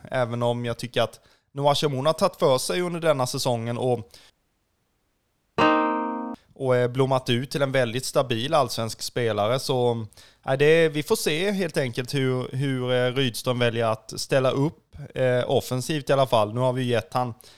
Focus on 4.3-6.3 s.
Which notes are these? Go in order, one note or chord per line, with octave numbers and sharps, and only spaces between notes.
A#3 C4 D#4